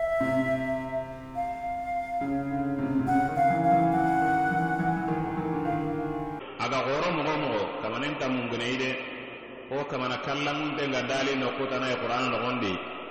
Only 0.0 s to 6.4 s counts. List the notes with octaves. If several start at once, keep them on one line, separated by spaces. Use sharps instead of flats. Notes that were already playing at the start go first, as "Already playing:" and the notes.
Already playing: E5
C3
F5
C#3
D3
C3
C3
C#3 F#5
D#3
F5
E3
F5
E3
E3 F#5
D#3
E3
E3
E3
D#3
D#3
E3
D3
D#3 F5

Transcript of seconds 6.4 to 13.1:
aga goro mogo mogo kamanenta munguneyi de o kamana kallanguntenga dali nokkutanaye qur'an nogondi